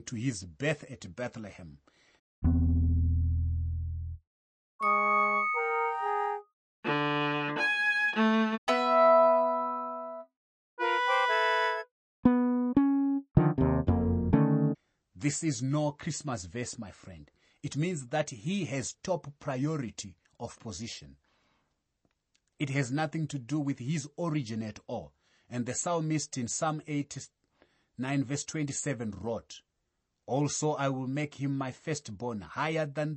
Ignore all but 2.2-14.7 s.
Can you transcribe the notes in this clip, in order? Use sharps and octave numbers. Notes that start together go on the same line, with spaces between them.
E1 E2 B3 C4
G#3 C#6 D#6 C#7
A#4 G5 A#5
G#4
D3
G#5
A3
B3 B4 E5
F4 A#4 B4
C5 G5 D6
A4 E5 G#6
B3
C#4
D3 D#3 F3
D#2 C3
F#1 F2 A#3
D3 D#3 A3 C#4